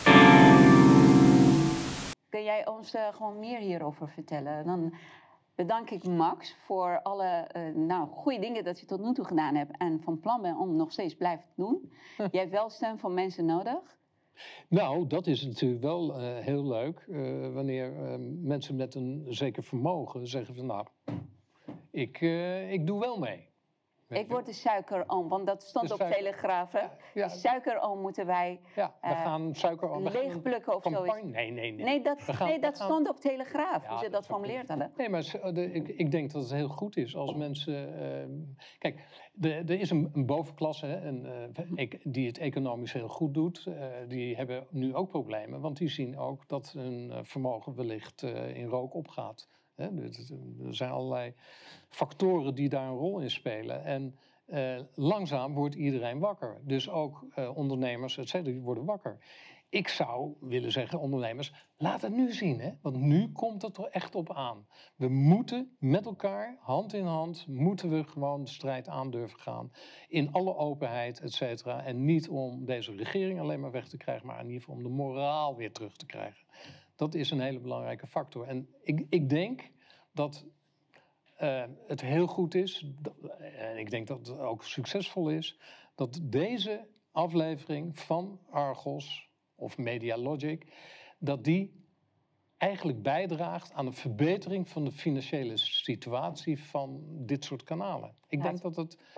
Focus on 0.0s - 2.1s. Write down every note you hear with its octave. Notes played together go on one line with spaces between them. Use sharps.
C2 F#2 D3 F3 A#3 D5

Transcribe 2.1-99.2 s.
Kun jij ons eh, gewoon meer hierover vertellen? Dan bedank ik Max voor alle eh, nou, goede dingen dat je tot nu toe gedaan hebt en van plan bent om nog steeds blijven te doen. Jij hebt wel steun van mensen nodig. Nou, dat is natuurlijk wel eh, heel leuk. eh, wanneer eh, mensen met een zeker vermogen zeggen van nou, ik, eh, ik doe wel mee. Ik word de suikeroom, want dat stond op Telegraaf. hè? De suikeroom moeten wij Ja, we eh, gaan suiker... we gaan een leegplukken of zoiets. Nee, nee, nee. Nee, dat, gaan- nee, dat gaan- stond op Telegraaf, Ja, hoe ze dat formuleerd hadden. Nee, maar ik, ik denk dat het heel goed is als mensen. eh, kijk, er is een, een bovenklasse hè, en, eh, die het economisch heel goed doet. die hebben nu ook problemen, want die zien ook dat hun vermogen wellicht in rook opgaat. Er zijn allerlei factoren die daar een rol in spelen. En eh, langzaam wordt iedereen wakker. Dus ook eh, ondernemers, et die worden wakker. Ik zou willen zeggen, ondernemers, laat het nu zien. Hè? Want nu komt het er echt op aan. We moeten met elkaar, hand in hand, moeten we gewoon de strijd aan durven gaan. In alle openheid, et cetera. En niet om deze regering alleen maar weg te krijgen, maar in ieder geval om de moraal weer terug te krijgen. Dat is een hele belangrijke factor. En ik, ik denk dat eh, het heel goed is, dat- en ik denk dat het ook succesvol is, dat deze aflevering van Argos of Media Logic, dat die eigenlijk bijdraagt aan een verbetering van de financiële situatie van dit soort kanalen. Ik denk dat het,